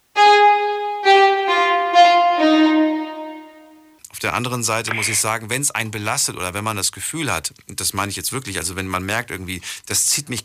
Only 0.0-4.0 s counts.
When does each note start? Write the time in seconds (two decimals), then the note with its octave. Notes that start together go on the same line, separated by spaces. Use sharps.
0.16 G#4
1.05 G4
1.49 F4
1.94 F4
2.39 D#4